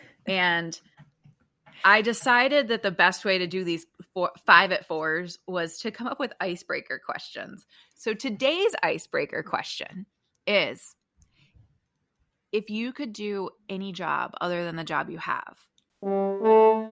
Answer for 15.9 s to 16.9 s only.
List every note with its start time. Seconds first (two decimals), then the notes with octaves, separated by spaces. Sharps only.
16.03 G3
16.42 A3